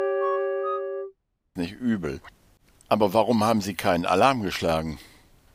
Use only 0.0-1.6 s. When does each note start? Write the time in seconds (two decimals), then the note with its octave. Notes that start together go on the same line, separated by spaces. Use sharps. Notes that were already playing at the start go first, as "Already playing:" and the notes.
Already playing: G4 C#5
0.21 C#6
0.62 D#6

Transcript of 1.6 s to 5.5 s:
nicht übel. Aber warum haben Sie keinen Alarm geschlagen?